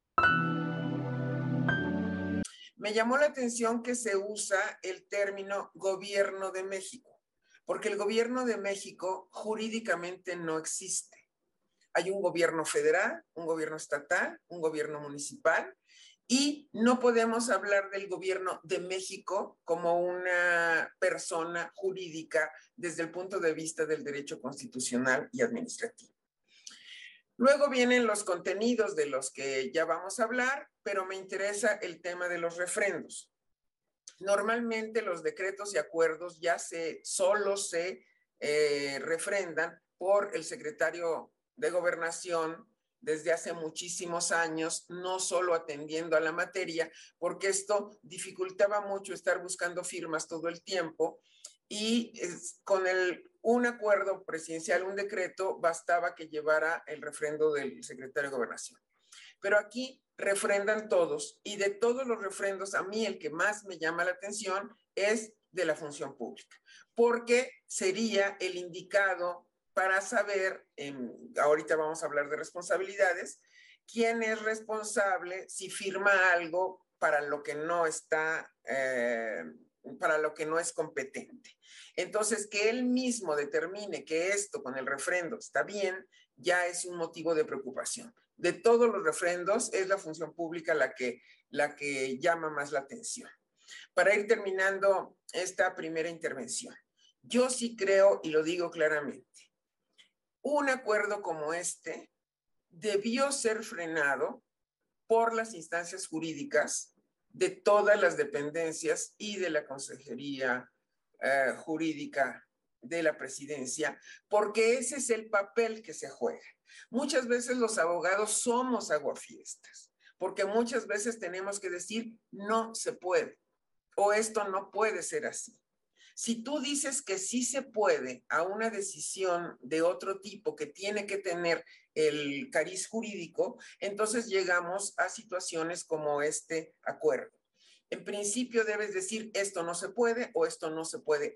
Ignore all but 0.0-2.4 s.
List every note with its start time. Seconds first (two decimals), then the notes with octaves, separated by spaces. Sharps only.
0.18 E6
0.23 C3 E3 B3 D4 F#6
1.69 F#2 F#3 A3 D4 G6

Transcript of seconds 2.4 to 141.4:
Me llamó la atención que se usa el término gobierno de México. porque el gobierno de México jurídicamente no existe. Hay un gobierno federal, un gobierno estatal, un gobierno municipal y no podemos hablar del gobierno de México como una persona jurídica desde el punto de vista del derecho constitucional y administrativo. Luego vienen los contenidos de los que ya vamos a hablar, pero me interesa el tema de los refrendos. Normalmente los decretos y acuerdos ya se, solo se eh, refrendan por el secretario de gobernación desde hace muchísimos años, no solo atendiendo a la materia, porque esto dificultaba mucho estar buscando firmas todo el tiempo y con el, un acuerdo presidencial, un decreto, bastaba que llevara el refrendo del secretario de gobernación. Pero aquí refrendan todos y de todos los refrendos, a mí el que más me llama la atención es de la función pública, porque sería el indicado para saber, ahorita vamos a hablar de responsabilidades, quién es responsable si firma algo para lo que no está, eh, para lo que no es competente. Entonces, que él mismo determine que esto con el refrendo está bien, ya es un motivo de preocupación. De todos los refrendos, es la función pública la que, la que llama más la atención. Para ir terminando esta primera intervención, yo sí creo, y lo digo claramente, un acuerdo como este debió ser frenado por las instancias jurídicas de todas las dependencias y de la Consejería eh, Jurídica de la Presidencia, porque ese es el papel que se juega. Muchas veces los abogados somos aguafiestas, porque muchas veces tenemos que decir no se puede o esto no puede ser así. Si tú dices que sí se puede a una decisión de otro tipo que tiene que tener el cariz jurídico, entonces llegamos a situaciones como este acuerdo. En principio debes decir esto no se puede o esto no se puede.